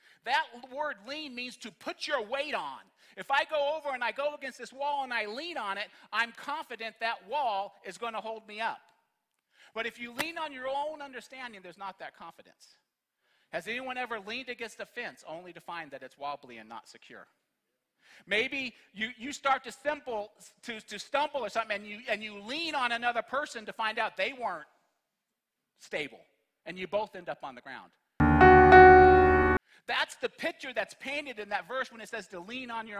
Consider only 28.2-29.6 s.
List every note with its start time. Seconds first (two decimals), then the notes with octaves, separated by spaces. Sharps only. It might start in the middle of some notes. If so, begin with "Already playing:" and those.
Already playing: D#2 D3
28.41 F#4
28.72 F#4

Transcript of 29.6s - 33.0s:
That's the picture that's painted in that verse when it says to lean on your